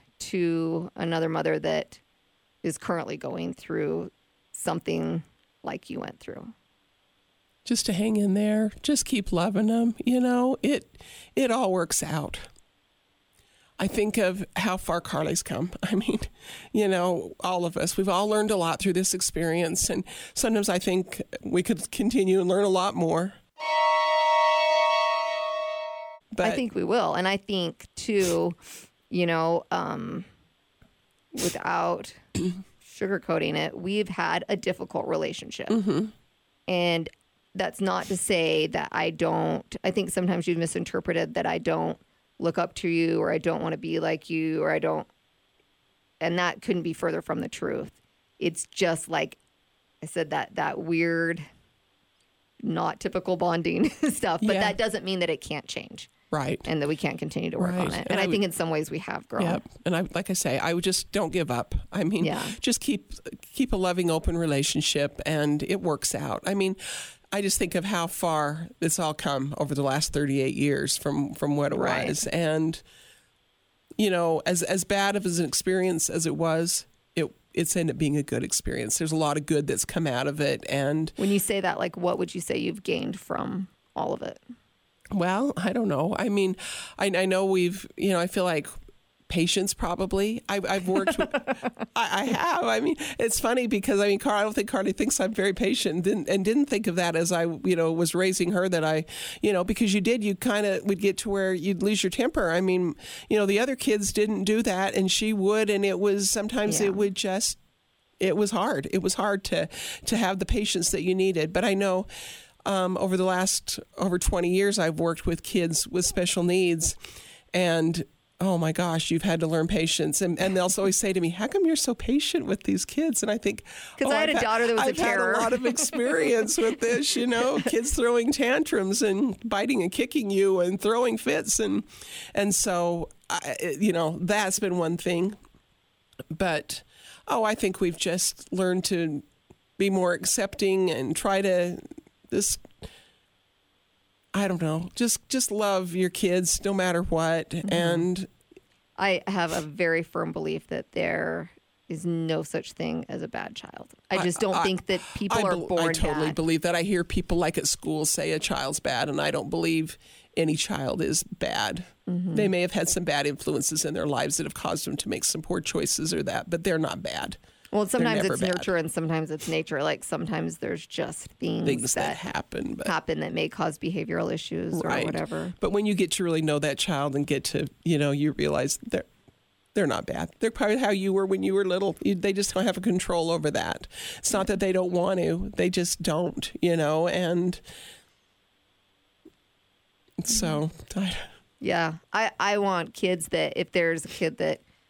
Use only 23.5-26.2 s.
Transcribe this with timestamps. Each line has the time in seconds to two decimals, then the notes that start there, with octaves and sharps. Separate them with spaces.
23.61 D#5 E5 A#5 C#6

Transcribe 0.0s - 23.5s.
to another mother that is currently going through something like you went through? Just to hang in there, just keep loving them. You know, it it all works out. I think of how far Carly's come. I mean, you know, all of us, we've all learned a lot through this experience. And sometimes I think we could continue and learn a lot more.